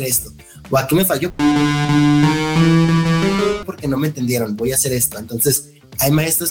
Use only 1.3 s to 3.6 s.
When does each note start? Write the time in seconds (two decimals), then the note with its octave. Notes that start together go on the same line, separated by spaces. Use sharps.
1.39 D3
1.56 D3
1.89 D3
2.23 D#3
2.56 E3
2.89 E3
3.06 E3
3.22 G3
3.39 G#3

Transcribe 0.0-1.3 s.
esto. O aquí me falló